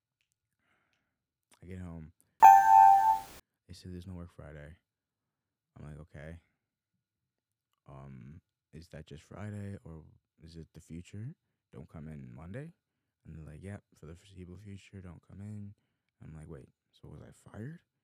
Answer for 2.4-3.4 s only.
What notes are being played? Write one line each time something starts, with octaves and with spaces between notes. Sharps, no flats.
G5 A5